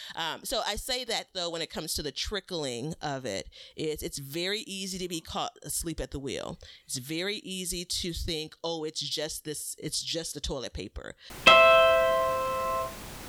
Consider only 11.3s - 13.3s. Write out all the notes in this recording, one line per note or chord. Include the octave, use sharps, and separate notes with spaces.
C5 E5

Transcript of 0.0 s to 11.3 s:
Um, so i say that though when it comes to the trickling of it it's it's very easy to be caught asleep at the wheel. It's very easy to think oh it's just this it's just the toilet paper.